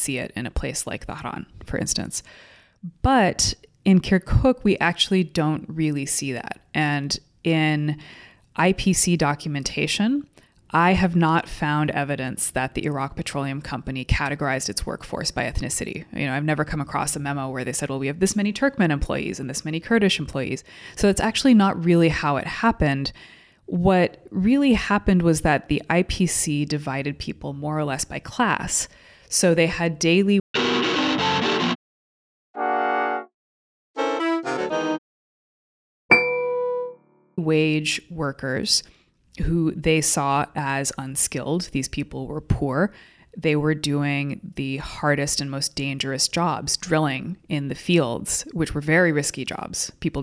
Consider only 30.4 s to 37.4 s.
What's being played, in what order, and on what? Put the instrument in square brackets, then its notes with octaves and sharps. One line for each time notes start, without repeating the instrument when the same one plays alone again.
[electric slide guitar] B3 E4 F#4 G4 A#4 B4
D#4 F4 F#4 A#4 C#5
C4 D4 D#4 B4
F#2 C#3 A4 C5 G#5 A5
A#3 D4 D#4 G4 A4
F3 A#3 B3 F4
[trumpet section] A#3 D4 F#4 G#4 F5 F#5
[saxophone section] C#4 D4 E4 A4 A#4 C5
E4
C3 D#3 C4 F4
D2 F#3 F#4 A4
D#3 E3 G#3 B3 D#4
[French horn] B4 [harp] D7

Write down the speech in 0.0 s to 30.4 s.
see it in a place like Dhahran, for instance. But in Kirkuk, we actually don't really see that. And in IPC documentation, I have not found evidence that the Iraq Petroleum Company categorized its workforce by ethnicity. You know, I've never come across a memo where they said, well, we have this many Turkmen employees and this many Kurdish employees. So it's actually not really how it happened. What really happened was that the IPC divided people more or less by class. So they had daily